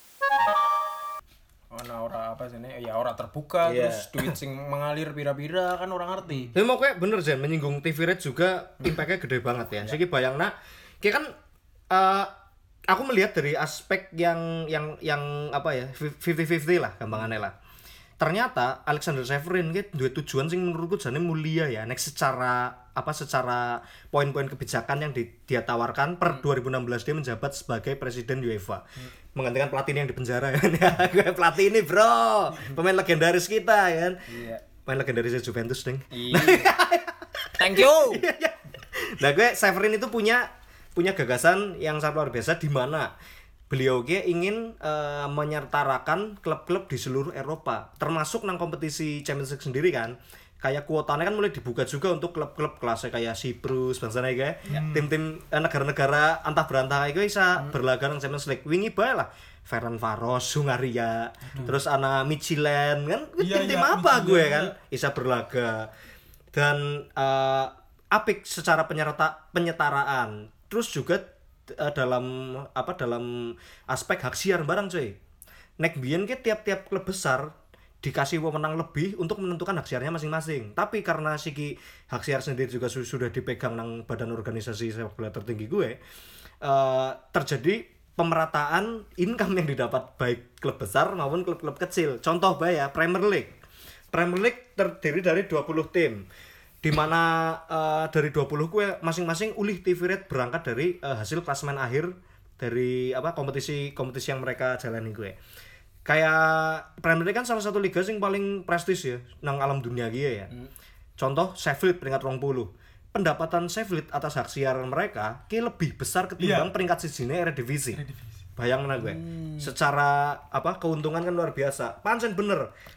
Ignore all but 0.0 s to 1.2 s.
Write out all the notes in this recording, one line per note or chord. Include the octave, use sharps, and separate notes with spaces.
C#5
G#5
A#5
D#5
D6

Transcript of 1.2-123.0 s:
Ana ora apa sih ini? Ya ora terbuka Iya. terus duit sing mengalir pira-pira kan orang ngerti. Tapi mau kayak bener Jen, menyinggung TV rate juga impactnya gede banget ya. Jadi bayang nak, kayak kan eh, aku melihat dari aspek yang yang yang apa ya 50-50 lah gampangannya lah. Ternyata Alexander Severin kayak dua tujuan sing menurutku jane mulia ya. Nek secara apa secara poin-poin kebijakan yang di- dia tawarkan per 2016 dia menjabat sebagai presiden UEFA. Menggantikan Platini yang di penjara kan ya. Gue Platini, Bro. Pemain legendaris kita kan. Iya. Pemain legendaris Juventus, Ding. Iya. Thank you. Nah gue Severin itu punya punya gagasan yang sangat luar biasa di mana beliau ki ingin eh, menyertarakan klub-klub di seluruh Eropa termasuk nang kompetisi Champions League sendiri kan kayak kuotanya kan mulai dibuka juga untuk klub-klub kelasnya kayak Siprus bangsa kayak tim-tim eh, negara-negara antah berantah itu bisa berlaga nang Champions League. Wingi bae lah. Ferran Varos, Hungaria, terus ana Michelin kan? Iya, tim-tim iya, apa Michelin, gue kan? Bisa berlaga. Dan eh, apik secara penyerta penyetaraan. Terus juga eh, dalam apa dalam aspek hak siar barang cuy. Nek biyen ki tiap-tiap klub besar dikasih wewenang lebih untuk menentukan hak siarnya masing-masing. Tapi karena siki hak siar sendiri juga su- sudah dipegang nang badan organisasi sepak bola tertinggi gue eh, terjadi pemerataan income yang didapat baik klub besar maupun klub-klub kecil. Contoh bae ya Premier League. Premier League terdiri dari 20 tim di mana eh, dari 20 gue masing-masing ulih TV rate berangkat dari eh, hasil klasemen akhir dari apa kompetisi kompetisi yang mereka jalani gue kayak Premier League kan salah satu liga yang paling prestis ya nang alam dunia gitu ya. Contoh Sheffield peringkat 20 pendapatan Sheffield atas hak siaran mereka ki lebih besar ketimbang Iya. peringkat sijine Eredivisie. Bayangin gue secara apa keuntungan kan luar biasa. Pancen bener